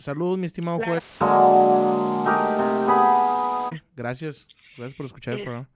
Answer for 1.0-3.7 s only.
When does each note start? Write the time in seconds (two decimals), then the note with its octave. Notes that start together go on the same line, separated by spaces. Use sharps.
1.21 D3 F#3 G#3 A#3
2.25 A3 D#4 G4 A#4
2.59 C3
2.87 B3 G#4 B5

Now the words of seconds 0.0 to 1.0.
Saludos, mi estimado Clara.